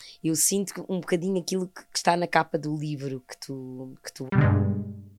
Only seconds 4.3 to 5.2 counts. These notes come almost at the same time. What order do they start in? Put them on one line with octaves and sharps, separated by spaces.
G3 B2 D3 G#3 G2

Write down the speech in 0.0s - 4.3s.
eu sinto um bocadinho aquilo que, está na capa do livro que tu, que tu